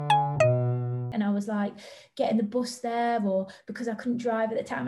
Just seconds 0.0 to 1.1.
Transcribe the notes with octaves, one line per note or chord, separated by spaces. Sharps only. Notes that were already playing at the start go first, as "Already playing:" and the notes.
Already playing: D3
G#5
B2 D#5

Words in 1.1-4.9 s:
And I was like getting the bus there, or because I couldn't drive at the time.